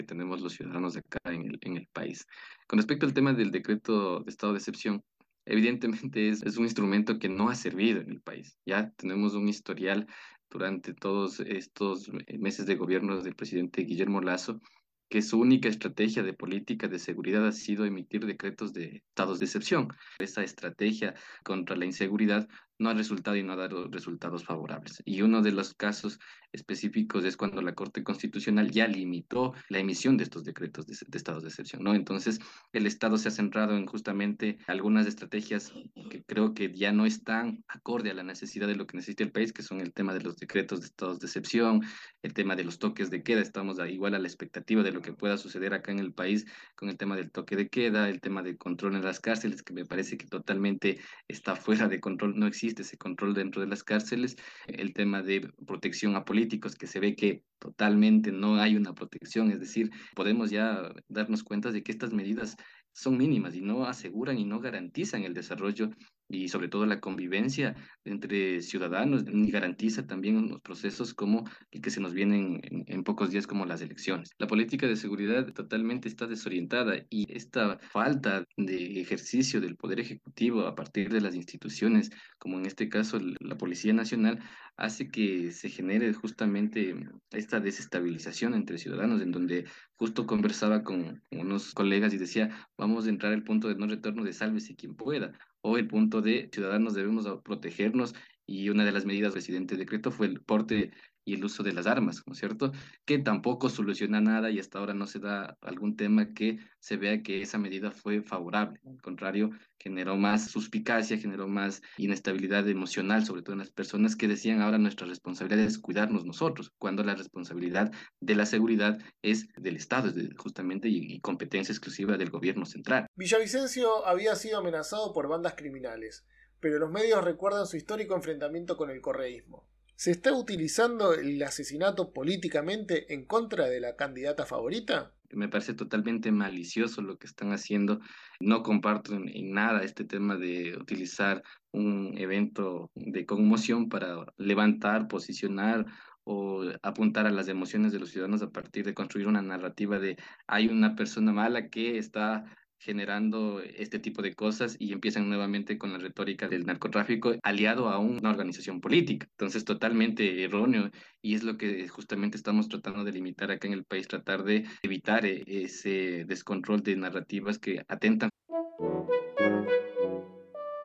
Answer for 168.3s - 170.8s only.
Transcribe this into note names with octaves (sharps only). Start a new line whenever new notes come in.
E4
E2 D3 F#3 A4
B4
G#2 F#3 C#5
B4
F#2 E3 B4
D5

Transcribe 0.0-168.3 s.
que tenemos los ciudadanos de acá en el, país. Con respecto al tema del decreto de estado de excepción, evidentemente es, es un instrumento que no ha servido en el país. Ya tenemos un historial durante todos estos meses de gobierno del presidente Guillermo Lazo que su única estrategia de política de seguridad ha sido emitir decretos de estados de excepción. Esa estrategia contra la inseguridad no ha resultado y no ha dado resultados favorables. Y uno de los casos específicos es cuando la Corte Constitucional ya limitó la emisión de estos decretos de, de estados de excepción, ¿no? Entonces, el Estado se ha centrado en justamente algunas estrategias que creo que ya no están acorde a la necesidad de lo que necesita el país, que son el tema de los decretos de estados de excepción, el tema de los toques de queda, estamos igual a la expectativa de lo que pueda suceder acá en el país con el tema del toque de queda, el tema de control en las cárceles, que me parece que totalmente está fuera de control, no existe ese control dentro de las cárceles, el tema de protección a políticos, que se ve que totalmente no hay una protección, es decir, podemos ya darnos cuenta de que estas medidas son mínimas y no aseguran y no garantizan el desarrollo y sobre todo la convivencia entre ciudadanos, ni garantiza también unos procesos como el que se nos vienen en, en, pocos días como las elecciones. La política de seguridad totalmente está desorientada y esta falta de ejercicio del poder ejecutivo a partir de las instituciones, como en este caso la Policía Nacional, hace que se genere justamente esta desestabilización entre ciudadanos, en donde justo conversaba con unos colegas y decía, vamos a entrar al punto de no retorno de sálvese quien pueda o el punto de ciudadanos debemos protegernos y una de las medidas del presidente decreto fue el porte y el uso de las armas, ¿no es cierto? Que tampoco soluciona nada y hasta ahora no se da algún tema que se vea que esa medida fue favorable. Al contrario, generó más suspicacia, generó más inestabilidad emocional, sobre todo en las personas que decían ahora nuestra responsabilidad es cuidarnos nosotros, cuando la responsabilidad de la seguridad es del Estado, es justamente y, y competencia exclusiva del gobierno central. Villavicencio había sido amenazado por bandas criminales, pero los medios recuerdan su histórico enfrentamiento con el correísmo. ¿Se está utilizando el asesinato políticamente en contra de la candidata favorita? Me parece totalmente malicioso lo que están haciendo. No comparto en, en, nada este tema de utilizar un evento de conmoción para levantar, posicionar o apuntar a las emociones de los ciudadanos a partir de construir una narrativa de hay una persona mala que está generando este tipo de cosas y empiezan nuevamente con la retórica del narcotráfico aliado a una organización política. Entonces, totalmente erróneo y es lo que justamente estamos tratando de limitar acá en el país, tratar de evitar eh, ese descontrol de narrativas que atentan